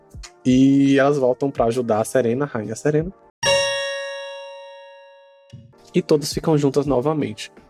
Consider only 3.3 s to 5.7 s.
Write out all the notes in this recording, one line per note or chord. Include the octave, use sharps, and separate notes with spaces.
C#5 A#5